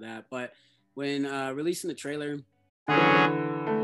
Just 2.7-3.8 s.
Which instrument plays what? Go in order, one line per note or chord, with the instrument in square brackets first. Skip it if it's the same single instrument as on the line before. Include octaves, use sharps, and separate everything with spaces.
[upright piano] D3 [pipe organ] F#3 C#4 G#4
[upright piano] E3
D3
E3
A3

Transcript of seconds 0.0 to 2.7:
that. But when uh, releasing the trailer,